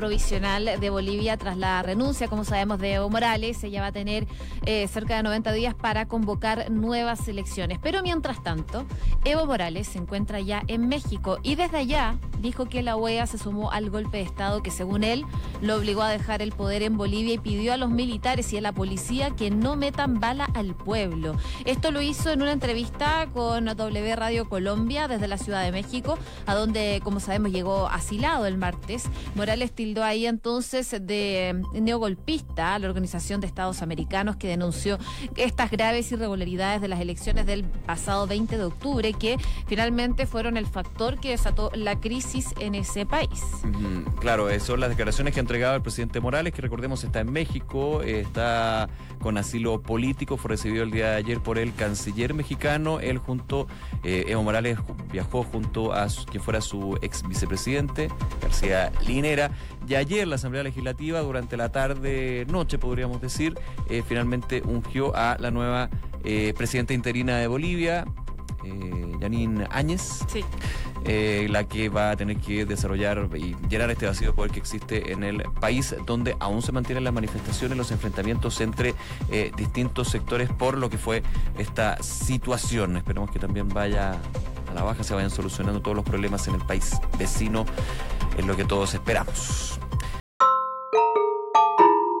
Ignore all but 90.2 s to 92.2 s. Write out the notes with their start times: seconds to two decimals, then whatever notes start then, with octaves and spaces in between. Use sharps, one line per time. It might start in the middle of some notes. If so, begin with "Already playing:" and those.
90.40 C5 C6 E6
90.93 A4 F5 A#5
91.16 G#4
91.55 F5 A5 D6
91.78 E4 F4 G#4 A#5 B5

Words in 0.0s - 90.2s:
provisional de Bolivia tras la renuncia, como sabemos, de Evo Morales. Ella va a tener eh, cerca de 90 días para convocar nuevas elecciones. Pero mientras tanto, Evo Morales se encuentra ya en México y desde allá dijo que la OEA se sumó al golpe de Estado que según él lo obligó a dejar el poder en Bolivia y pidió a los militares y a la policía que no metan bala al pueblo. Esto lo hizo en una entrevista con W Radio Colombia desde la Ciudad de México, a donde, como sabemos, llegó asilado el martes. Morales tildó ahí entonces de neogolpista a la Organización de Estados Americanos que denunció estas graves irregularidades de las elecciones del pasado 20 de octubre que finalmente fueron el factor que desató la crisis en ese país. Claro, son las declaraciones que ha entregado el presidente Morales, que recordemos está en México, está con asilo político, fue recibido el día de ayer por el canciller mexicano, él junto eh, Evo Morales viajó junto a quien fuera su ex vicepresidente, García Linera, y ayer la Asamblea Legislativa, durante la tarde-noche, podríamos decir, eh, finalmente ungió a la nueva eh, presidenta interina de Bolivia, eh, Janine Áñez, eh, la que va a tener que desarrollar y llenar este vacío de poder que existe en el país, donde aún se mantienen las manifestaciones, los enfrentamientos entre eh, distintos sectores por lo que fue esta situación. Esperemos que también vaya a la baja, se vayan solucionando todos los problemas en el país vecino, es lo que todos esperamos.